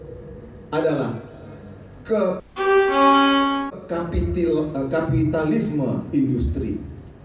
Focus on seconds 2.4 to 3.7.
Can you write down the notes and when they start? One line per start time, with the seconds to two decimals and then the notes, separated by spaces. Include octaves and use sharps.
2.56 G4
2.90 C#4